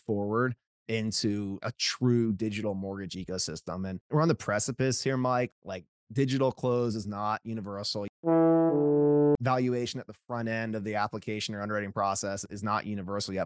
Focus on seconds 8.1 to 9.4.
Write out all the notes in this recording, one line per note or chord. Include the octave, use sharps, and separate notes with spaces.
E3
D3